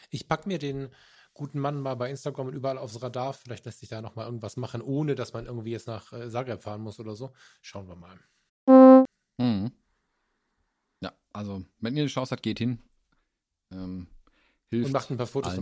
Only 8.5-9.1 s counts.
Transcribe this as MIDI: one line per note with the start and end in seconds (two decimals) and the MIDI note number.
8.68 8.99 60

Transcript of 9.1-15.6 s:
Mhm. Ja, also wenn ihr die Chance habt, geht hin. Ähm, hilft und macht ein paar Fotos allen.